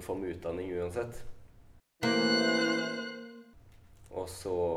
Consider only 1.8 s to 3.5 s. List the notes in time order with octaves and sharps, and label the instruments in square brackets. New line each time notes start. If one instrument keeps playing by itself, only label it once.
[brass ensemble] A1 E3 [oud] A#3 [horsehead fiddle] C5 [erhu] F#6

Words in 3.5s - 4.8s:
Og så